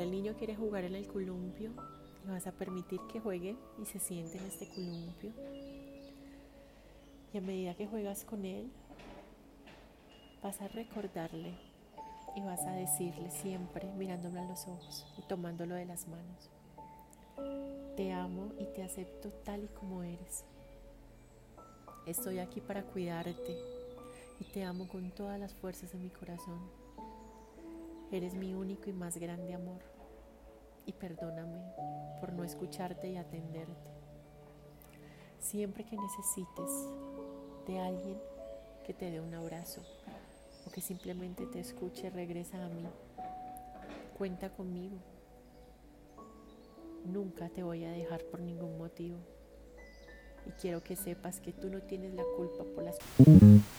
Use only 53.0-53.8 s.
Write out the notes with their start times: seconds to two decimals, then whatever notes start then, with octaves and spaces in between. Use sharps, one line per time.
53.19 C3
53.27 D#3
53.34 F#2
53.42 G#2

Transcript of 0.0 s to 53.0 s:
el niño quiere jugar en el columpio y vas a permitir que juegue y se siente en este columpio. Y a medida que juegas con él, vas a recordarle y vas a decirle siempre mirándome a los ojos y tomándolo de las manos. Te amo y te acepto tal y como eres. Estoy aquí para cuidarte y te amo con todas las fuerzas de mi corazón. Eres mi único y más grande amor. Y perdóname por no escucharte y atenderte. Siempre que necesites de alguien que te dé un abrazo o que simplemente te escuche, regresa a mí. Cuenta conmigo. Nunca te voy a dejar por ningún motivo. Y quiero que sepas que tú no tienes la culpa por las